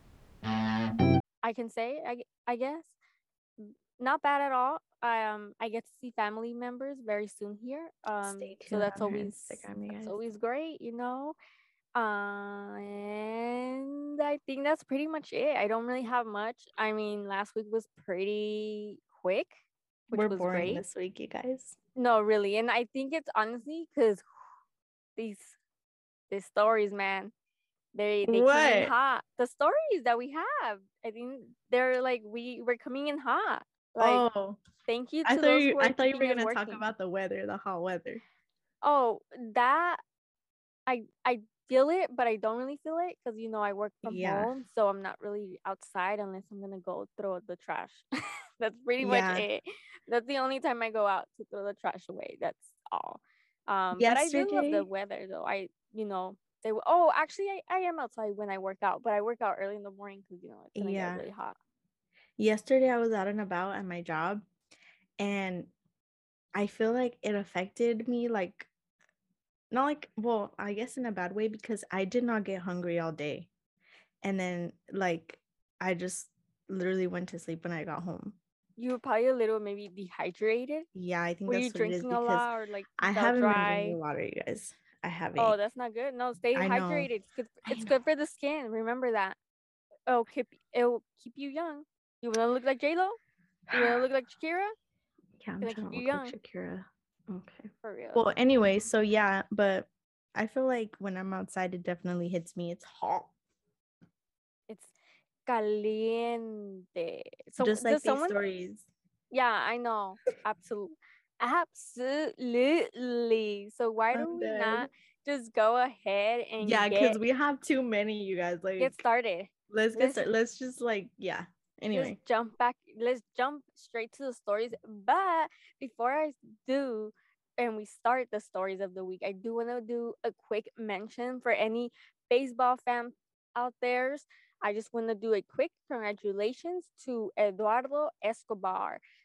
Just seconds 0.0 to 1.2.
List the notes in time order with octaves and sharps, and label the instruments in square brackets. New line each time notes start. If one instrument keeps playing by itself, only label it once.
[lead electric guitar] A2
[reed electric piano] F#2 C3 E4 [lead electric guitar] G5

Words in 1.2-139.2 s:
I can say, I, I guess. Not bad at all. I um I get to see family members very soon here. Um so that's always that's always great, you know. Uh, and I think that's pretty much it. I don't really have much. I mean, last week was pretty quick, which We're was boring great. this week, you guys. No, really, and I think it's honestly because these these stories, man. They they what? come in hot. The stories that we have, I think they're like we we're coming in hot. Like, oh, thank you. I thought you. I thought you were gonna talk about the weather, the hot weather. Oh, that I I feel it, but I don't really feel it because you know I work from yeah. home, so I'm not really outside unless I'm gonna go throw the trash. That's pretty yeah. much it. That's the only time I go out to throw the trash away. That's all. Um, Yesterday, but I do love the weather though. I you know they oh actually I, I am outside when I work out, but I work out early in the morning because you know it's gonna yeah. get really hot. Yesterday I was out and about at my job and I feel like it affected me like not like well, I guess in a bad way because I did not get hungry all day. And then like I just literally went to sleep when I got home. You were probably a little maybe dehydrated. Yeah, I think were that's you drinking a lot or like I haven't dry? been drinking water, you guys. I haven't. Oh, that's not good. No, stay hydrated. It's good. It's good for the skin. Remember that. It'll keep it'll keep you young. You wanna look like J Lo? You wanna look like Shakira? Yeah, I'm trying to look young. like Shakira. Okay. For real. Well, anyway, so yeah, but I feel like when I'm outside, it definitely hits me. It's hot. It's caliente. So just like these someone... stories. Yeah, I know. Absolutely. Absolutely. So why do we not just go ahead and yeah, because we have too many, you guys. Like get started. Let's get let's, started. Let's just like yeah. Anyway, let's jump back. Let's jump straight to the stories. But before I do, and we start the stories of the week, I do want to do a quick mention for any baseball fan out there. I just want to do a quick congratulations to Eduardo Escobar.